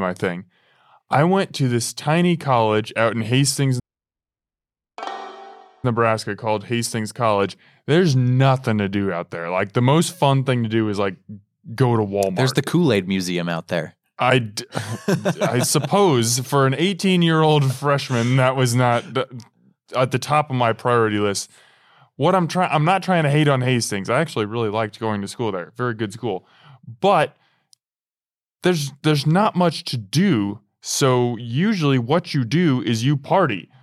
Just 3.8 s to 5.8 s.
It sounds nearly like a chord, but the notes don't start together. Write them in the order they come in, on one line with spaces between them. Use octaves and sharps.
A3 G4 F#4